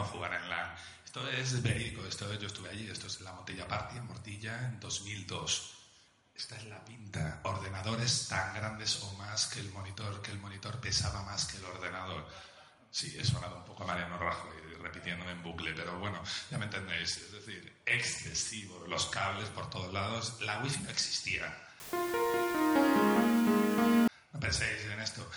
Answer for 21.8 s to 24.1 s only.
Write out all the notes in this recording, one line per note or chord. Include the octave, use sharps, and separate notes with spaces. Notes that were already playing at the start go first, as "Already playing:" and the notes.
F4
A#4
F4
D#4
C#4
G#3
A#3
G#3
A#3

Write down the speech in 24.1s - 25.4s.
No penséis en esto.